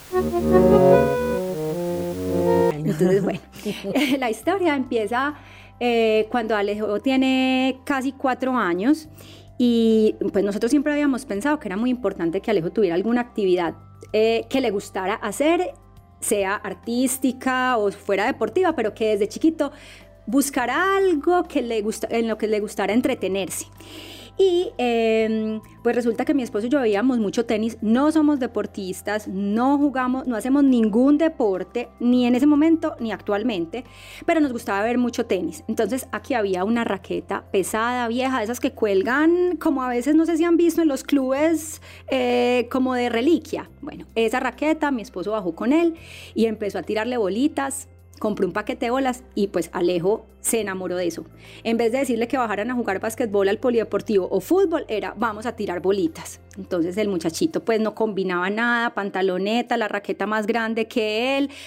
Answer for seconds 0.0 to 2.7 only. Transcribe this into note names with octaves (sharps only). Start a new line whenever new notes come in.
D#2 F#4
D#2 F4
F#3 F#4
C#3 G#4
D#2 B4
D#2
F#3
D#3
F3
F#2
F#2
F3
F#2 A#4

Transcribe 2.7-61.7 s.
Entonces, bueno, la historia empieza eh, cuando Alejo tiene casi cuatro años y pues nosotros siempre habíamos pensado que era muy importante que Alejo tuviera alguna actividad eh, que le gustara hacer, sea artística o fuera deportiva, pero que desde chiquito buscara algo que le gusta, en lo que le gustara entretenerse. Y em, pues resulta que mi esposo y yo veíamos mucho tenis, no somos deportistas, no jugamos, no hacemos ningún deporte, ni en ese momento ni actualmente, pero nos gustaba ver mucho tenis. Entonces aquí había una raqueta pesada, vieja, esas que cuelgan, como a veces no sé si han visto en los clubes, eh, como de reliquia. Bueno, esa raqueta, mi esposo bajó con él y empezó a tirarle bolitas compré un paquete de bolas y pues Alejo se enamoró de eso. En vez de decirle que bajaran a jugar basquetbol al polideportivo o fútbol, era vamos a tirar bolitas. Entonces el muchachito pues no combinaba nada, pantaloneta, la raqueta más grande que él,